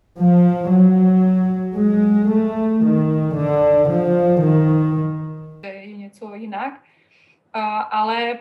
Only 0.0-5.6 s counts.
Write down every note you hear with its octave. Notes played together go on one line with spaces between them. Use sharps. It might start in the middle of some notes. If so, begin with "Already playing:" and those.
F3
F#3
G#3
A3
D#3
D3
F3
D#3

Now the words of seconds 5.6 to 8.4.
je něco jinak. A, ale